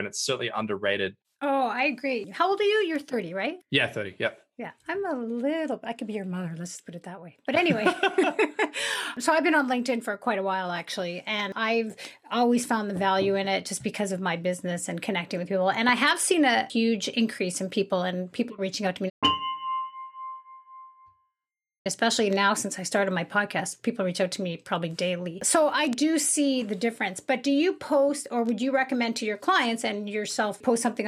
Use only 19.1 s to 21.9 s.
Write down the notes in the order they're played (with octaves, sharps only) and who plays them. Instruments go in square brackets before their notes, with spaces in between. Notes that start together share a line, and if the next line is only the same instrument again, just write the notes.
[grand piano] C6 F7 F#7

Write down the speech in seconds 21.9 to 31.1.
especially now since I started my podcast. People reach out to me probably daily. So I do see the difference. But do you post or would you recommend to your clients and yourself post something